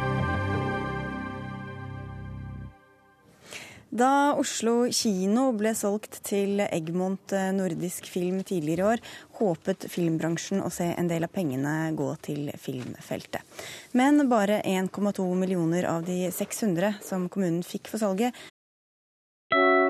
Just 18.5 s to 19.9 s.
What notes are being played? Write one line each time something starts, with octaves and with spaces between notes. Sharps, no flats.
C#4 F#4 E5